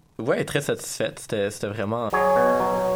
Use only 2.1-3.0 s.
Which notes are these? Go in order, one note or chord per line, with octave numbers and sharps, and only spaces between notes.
F#3 G#4 C#5
B2
F#3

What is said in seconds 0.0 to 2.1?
Ouais, très satisfaite. C'était, c'était vraiment.